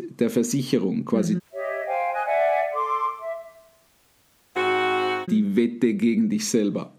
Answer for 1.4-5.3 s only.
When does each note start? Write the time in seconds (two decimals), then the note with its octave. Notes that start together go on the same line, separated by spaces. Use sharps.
1.54 G4 C#5 D#5 E5
1.86 C5 F5 G5 G#5
2.13 D#5 G#5 F#6
2.25 D5 E5 F#5 G#5
2.73 A4 C6 D6
3.20 E5
4.56 G#2 C4 F#4